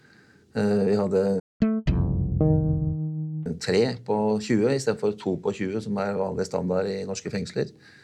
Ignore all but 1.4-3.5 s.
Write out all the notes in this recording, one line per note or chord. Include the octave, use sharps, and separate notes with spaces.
A3
F#1 C2 F2
D#3